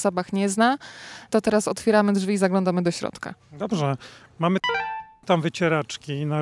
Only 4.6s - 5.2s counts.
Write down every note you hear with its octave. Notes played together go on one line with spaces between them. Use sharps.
B5
A#4
G5
A5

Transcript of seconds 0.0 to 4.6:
sabach nie zna? To teraz otwieramy drzwi i zaglądamy do środka. Dobrze. Mamy